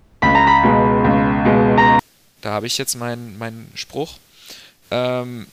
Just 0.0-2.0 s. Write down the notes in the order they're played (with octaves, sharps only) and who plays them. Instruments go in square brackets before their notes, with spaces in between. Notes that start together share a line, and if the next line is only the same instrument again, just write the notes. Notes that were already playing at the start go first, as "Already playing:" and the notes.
[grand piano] C#2 [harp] B5
[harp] A#5
B5
[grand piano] B2 G#3
C#2
B2 G#3
[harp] A#5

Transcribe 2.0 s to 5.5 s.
Da habe ich jetzt meinen mein Spruch. Ähm,